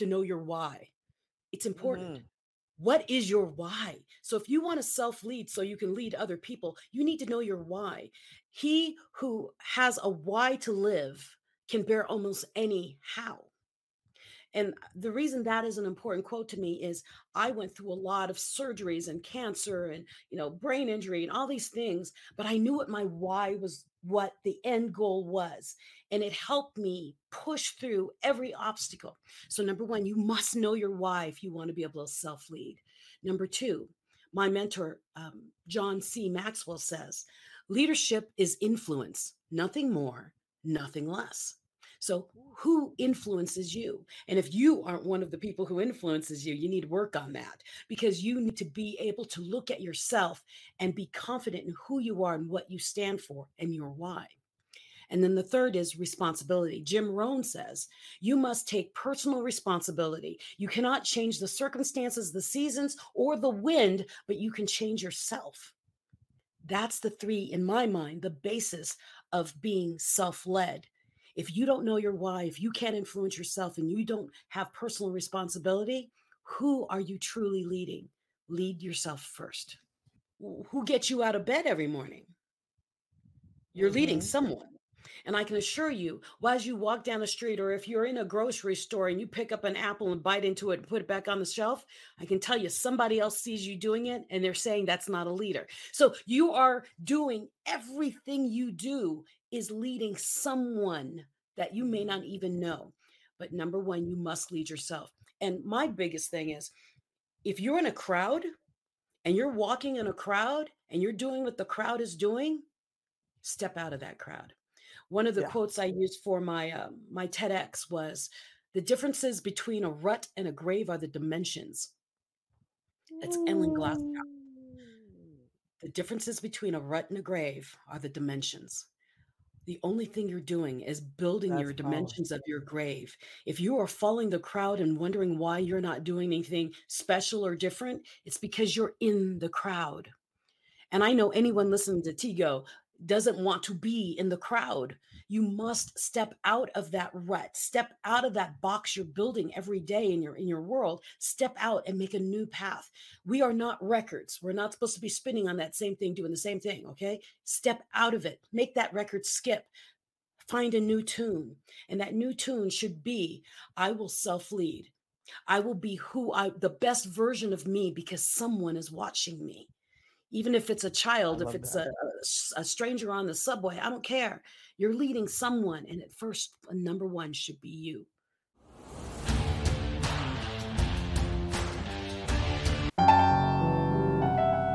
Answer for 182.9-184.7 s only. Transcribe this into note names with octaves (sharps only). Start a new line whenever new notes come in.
F#2 G5
A5
G5
F#1
E3
G3
C3 F#5
E5
F#5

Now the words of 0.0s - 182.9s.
to know your why. It's important. Mm-hmm. What is your why? So, if you want to self lead so you can lead other people, you need to know your why. He who has a why to live can bear almost any how. And the reason that is an important quote to me is I went through a lot of surgeries and cancer and, you know, brain injury and all these things, but I knew what my why was, what the end goal was. And it helped me push through every obstacle. So, number one, you must know your why if you want to be able to self lead. Number two, my mentor, um, John C. Maxwell, says leadership is influence, nothing more, nothing less. So, who influences you? And if you aren't one of the people who influences you, you need to work on that because you need to be able to look at yourself and be confident in who you are and what you stand for and your why. And then the third is responsibility. Jim Rohn says, you must take personal responsibility. You cannot change the circumstances, the seasons, or the wind, but you can change yourself. That's the three, in my mind, the basis of being self led if you don't know your why, if you can't influence yourself and you don't have personal responsibility, who are you truly leading? Lead yourself first. Who gets you out of bed every morning? You're mm-hmm. leading someone. And I can assure you, well, as you walk down the street, or if you're in a grocery store and you pick up an apple and bite into it and put it back on the shelf, I can tell you somebody else sees you doing it and they're saying that's not a leader. So you are doing everything you do is leading someone that you may not even know. But number one, you must lead yourself. And my biggest thing is if you're in a crowd and you're walking in a crowd and you're doing what the crowd is doing, step out of that crowd. One of the yeah. quotes I used for my uh, my TEDx was, "The differences between a rut and a grave are the dimensions." That's Ellen Glasgow. The differences between a rut and a grave are the dimensions the only thing you're doing is building That's your dimensions powerful. of your grave. If you are following the crowd and wondering why you're not doing anything special or different, it's because you're in the crowd. And I know anyone listening to TGo doesn't want to be in the crowd. You must step out of that rut, step out of that box you're building every day in your in your world, step out and make a new path. We are not records. We're not supposed to be spinning on that same thing doing the same thing, okay? Step out of it. Make that record skip. Find a new tune. And that new tune should be I will self-lead. I will be who I the best version of me because someone is watching me even if it's a child, if it's a, a, stranger on the subway, I don't care. You're leading someone, and at first, uh, number one should be you.